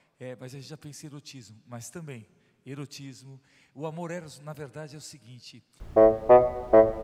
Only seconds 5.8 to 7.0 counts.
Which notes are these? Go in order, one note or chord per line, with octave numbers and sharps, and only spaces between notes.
A2
B2
A2